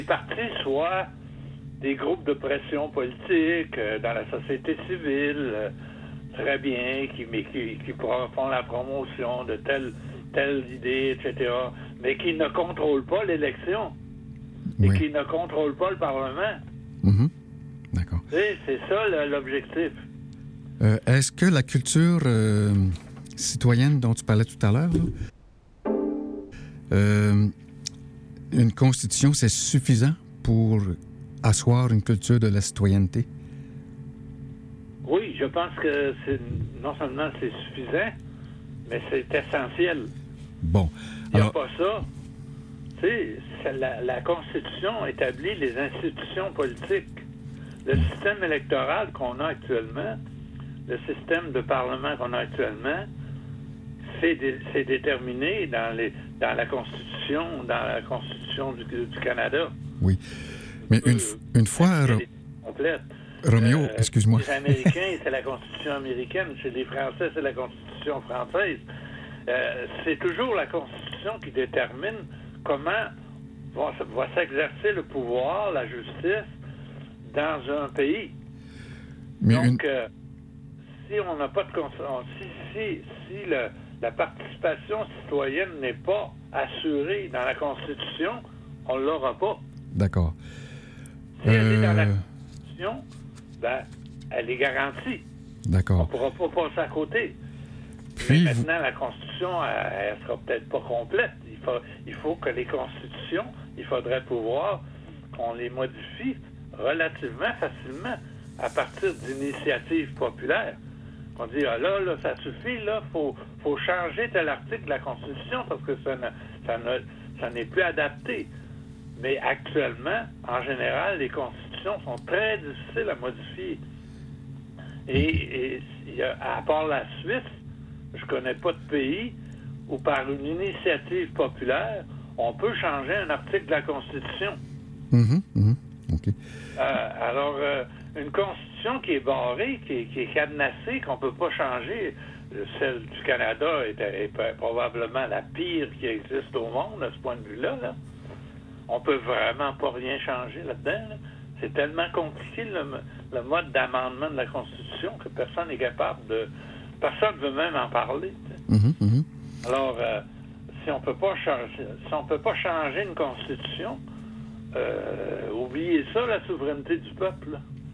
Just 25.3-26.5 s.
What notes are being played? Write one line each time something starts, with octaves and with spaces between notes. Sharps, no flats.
A3 C4 D4 G4 G#4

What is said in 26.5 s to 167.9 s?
euh, une constitution, c'est suffisant pour asseoir une culture de la citoyenneté? Oui, je pense que non seulement c'est suffisant, mais c'est essentiel. Bon. Il n'y a pas ça. Tu sais, la Constitution établit les institutions politiques. Le système électoral qu'on a actuellement, le système de parlement qu'on a actuellement, c'est dé- c'est déterminé dans, les, dans la Constitution, dans la Constitution du, du Canada. oui. Mais une, une fois, Elle Ro- est complète. Roméo, Euh, excuse-moi. Les Américains, c'est la Constitution américaine. Chez les Français, c'est la Constitution française. Euh, c'est toujours la Constitution qui détermine comment va, va s'exercer le pouvoir, la justice dans un pays. Mais une, Donc, euh, si on n'a pas de si, si, si le- la participation citoyenne n'est pas assurée dans la Constitution, on ne l'aura pas. d'accord. Si elle est dans la Euh, Constitution, ben, elle est garantie. On D'accord. ne pourra pas passer à côté. Puis, Mais vous- maintenant, la Constitution, elle, elle sera peut-être pas complète. Il faut, il faut que les constitutions, il faudrait pouvoir qu'on les modifie relativement facilement à partir d'initiatives populaires. On dit, ah là, là, ça suffit, là, faut, faut changer tel article de la Constitution parce que ça ne- ça ne- ça n'est plus adapté. Mais actuellement, en général, les constitutions sont très difficiles à modifier. Et, et il y a- à part la Suisse, je connais pas de pays où par une initiative populaire, on peut changer un article de la Constitution. Mhm, mhm. OK. Euh, alors, euh, une constitution qui est barrée, qui est, qui est cadenassée, qu'on ne peut pas changer, euh, celle du Canada est, probablement la pire qui existe au monde à ce point de vue-là. Là. On peut vraiment pas rien changer là-dedans. là. C'est tellement compliqué le, le mode d'amendement de la Constitution que personne n'est capable de... Personne ne veut même en parler. Mhm, mhm. Alors, euh, si on peut pas changer, si on peut pas changer une constitution, euh, oubliez ça, la souveraineté du peuple. là.